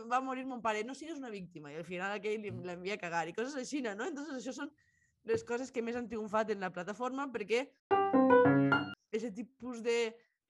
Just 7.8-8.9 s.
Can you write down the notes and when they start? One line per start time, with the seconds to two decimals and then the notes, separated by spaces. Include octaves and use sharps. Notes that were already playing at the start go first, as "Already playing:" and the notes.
7.91 G4
8.13 C4
8.30 B4
8.45 C#3
8.72 F6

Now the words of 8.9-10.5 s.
aquest tipus de